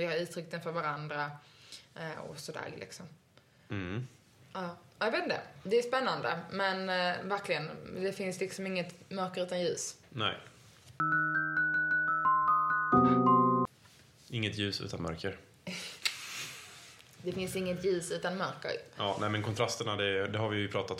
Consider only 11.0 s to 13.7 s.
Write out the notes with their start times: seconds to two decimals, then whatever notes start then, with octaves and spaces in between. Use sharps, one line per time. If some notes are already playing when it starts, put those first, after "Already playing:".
Already playing: D#3 E6 F#6
11.12 F#6
11.35 G6
11.57 F#6
11.74 F#6
11.91 F#6
12.08 E6
12.25 C6
12.48 D#6
12.70 F#6
12.92 C3 F#3 B3 F#4 D#6
13.26 C6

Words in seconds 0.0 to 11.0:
vi har uttryckt den för varandra. eh, Och sådär liksom. mm. Ja, jag vet inte. Det är spännande. Men eh, verkligen, det finns liksom inget mörker utan ljus. nej.